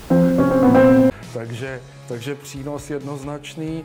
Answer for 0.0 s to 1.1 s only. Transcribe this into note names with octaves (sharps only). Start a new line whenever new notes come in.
F3 C4
C3 C#4
C4
A#2 B3
C4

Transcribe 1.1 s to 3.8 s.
Takže, takže přínos jednoznačný.